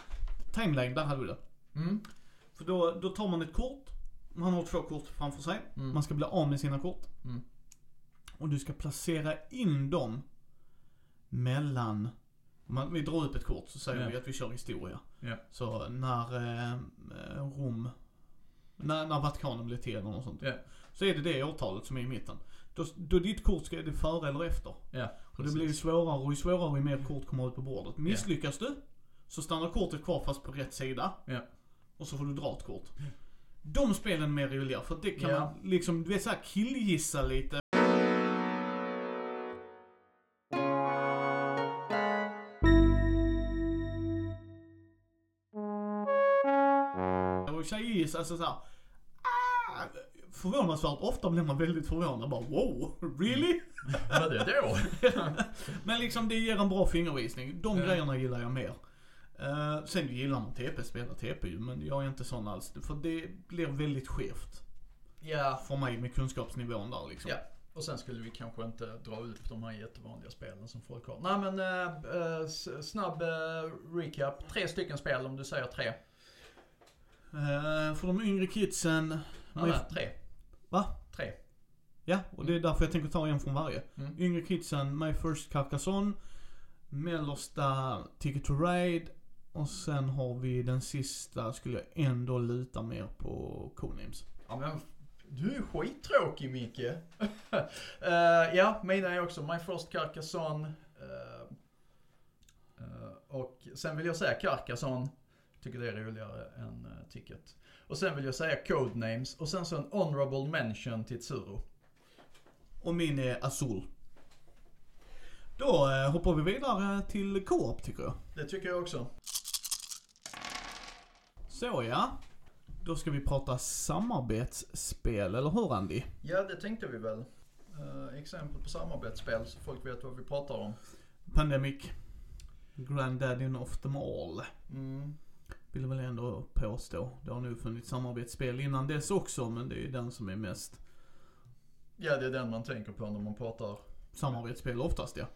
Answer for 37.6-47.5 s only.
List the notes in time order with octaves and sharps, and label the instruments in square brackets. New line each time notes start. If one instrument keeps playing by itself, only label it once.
[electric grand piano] F#3 A#3 B3 D#4 A4 B4
[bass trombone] C#3 [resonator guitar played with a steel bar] C#4 F4
[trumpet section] B3 F#5 C#6
[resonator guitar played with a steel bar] A#4
[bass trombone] G#3 [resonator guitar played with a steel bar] A4 F5 [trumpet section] C#5 F#5 B5
[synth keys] G1 E4 A#6
[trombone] G#3
C#5
C#4
F#2